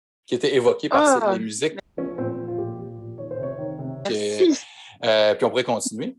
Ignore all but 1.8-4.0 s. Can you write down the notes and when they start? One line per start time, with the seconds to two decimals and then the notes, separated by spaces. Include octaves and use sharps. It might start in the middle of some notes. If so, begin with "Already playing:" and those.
1.97 F3 C#4
2.18 A#2 C4
2.37 F3
2.48 F4
2.58 A#2 G4
2.78 F3
2.99 A#2
3.18 D#3 C#5
3.31 C5
3.38 C3
3.43 C#5
3.58 D#3
3.79 C3